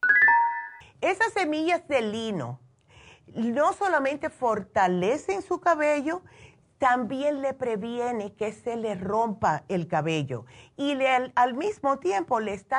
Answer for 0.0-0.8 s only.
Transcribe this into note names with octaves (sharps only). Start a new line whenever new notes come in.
F#6
G#6
B6
A6
A#5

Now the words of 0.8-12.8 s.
Esas semillas de lino no solamente fortalecen su cabello, también le previene que se le rompa el cabello y al mismo tiempo le está